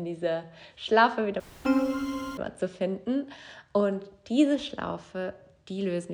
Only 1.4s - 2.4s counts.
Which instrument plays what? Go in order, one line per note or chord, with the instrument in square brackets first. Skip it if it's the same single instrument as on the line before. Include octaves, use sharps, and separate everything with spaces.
[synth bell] C4 C#4 C5 C6 F6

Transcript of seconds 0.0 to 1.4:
dieser Schlaufe wieder